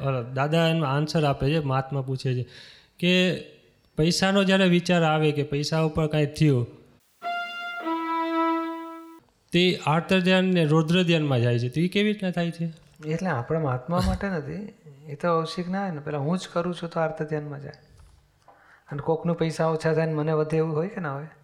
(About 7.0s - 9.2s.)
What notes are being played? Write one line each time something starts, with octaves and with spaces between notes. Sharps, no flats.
F5
E4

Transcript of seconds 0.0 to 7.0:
દાદા એનો આન્સર આપે છે મહાત્મા પૂછે છે કે પૈસાનો જ્યારે વિચાર આવે કે પૈસા ઉપર કાંઈ થયું